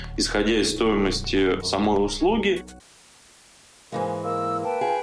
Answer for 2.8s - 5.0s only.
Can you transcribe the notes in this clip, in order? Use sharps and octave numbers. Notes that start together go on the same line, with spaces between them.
G#2 E3 G#3 A#3
A#3 E6
B4 G5 A5
F4 G#4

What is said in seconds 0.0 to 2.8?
исходя из стоимости самой услуги,